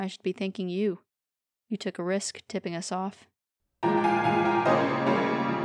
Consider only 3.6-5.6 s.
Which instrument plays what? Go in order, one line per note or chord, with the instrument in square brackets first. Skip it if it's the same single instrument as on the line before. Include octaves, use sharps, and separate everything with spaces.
[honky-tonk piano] A#2 F3 G#3 G5 A#5
G5
F5 G#5
A#2 F3 G#3 F5 G#5
G5 A#5
C#3 G3 A#3 C#4 C5 D#5
C#3 G3 A#3 C#4
C#3 F3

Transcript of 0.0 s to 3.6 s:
I should be thanking you. You took a risk tipping us off,